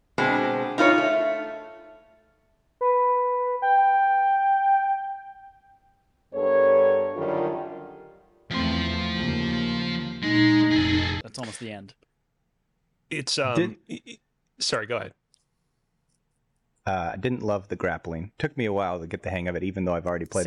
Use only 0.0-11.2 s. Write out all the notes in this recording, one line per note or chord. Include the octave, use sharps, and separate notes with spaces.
B2 G#3 C4 D4
D#4 F4 B4 C#5
A3
B4
G5
G2 B3 A4 A#4 C#5
F#2 D3 D#3 G3 D4 F4
E2 F3 A3 C4 C6
D#2 C#3 A#3
A#2 G#3 D#4
F1 G#4 A4